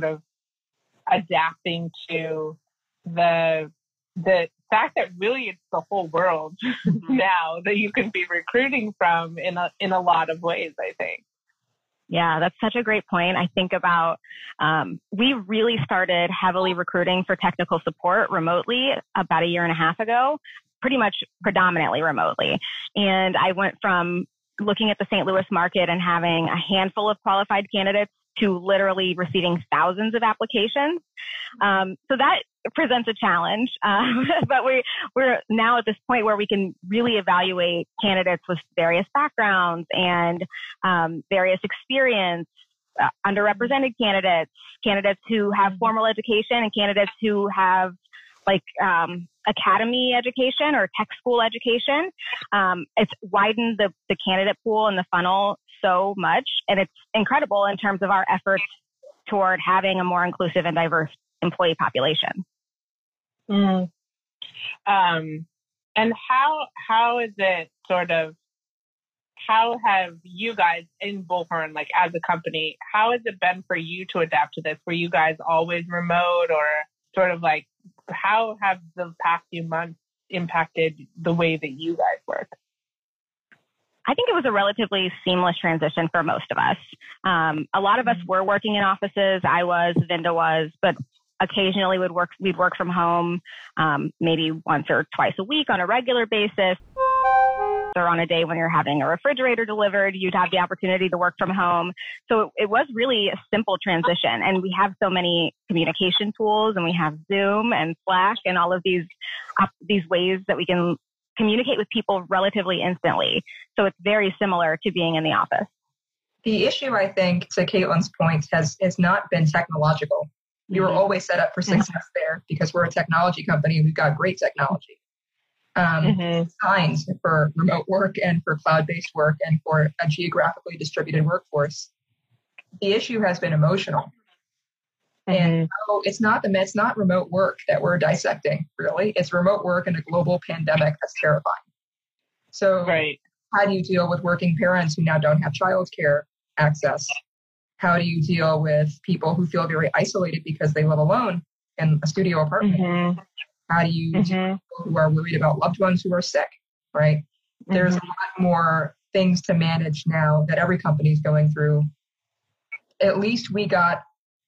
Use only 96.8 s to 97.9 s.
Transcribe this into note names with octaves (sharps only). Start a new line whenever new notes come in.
C5
G5
G#4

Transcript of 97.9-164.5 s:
or on a day when you're having a refrigerator delivered you'd have the opportunity to work from home. So it, it was really a simple transition and we have so many communication tools and we have zoom and slack and all of these uh, these ways that we can communicate with people relatively instantly. So it's very similar to being in the office. The issue i think to caitlin's point has has not been technological we were mm-hmm. always set up for success there because we're a technology company and we've got great technology. Um, mm-hmm. Signs for remote work and for cloud based work and for a geographically distributed workforce. The issue has been emotional. Mm-hmm. And so it's not the it's not remote work that we're dissecting, really. It's remote work in a global pandemic that's terrifying. So right. how do you deal with working parents who now don't have childcare access? How do you deal with people who feel very isolated because they live alone in a studio apartment? Mm-hmm. How do you mm-hmm. deal with people who are worried about loved ones who are sick, right? Mm-hmm. There's a lot more things to manage now that every company is going through. At least we got